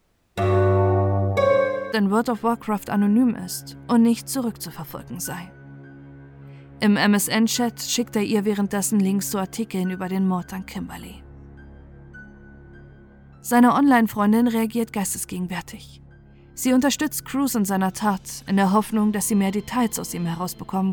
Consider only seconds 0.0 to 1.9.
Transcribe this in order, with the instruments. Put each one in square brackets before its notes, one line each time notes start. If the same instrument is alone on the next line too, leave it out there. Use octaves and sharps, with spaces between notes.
[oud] G2 [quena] F#4
[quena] C5 [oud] C#5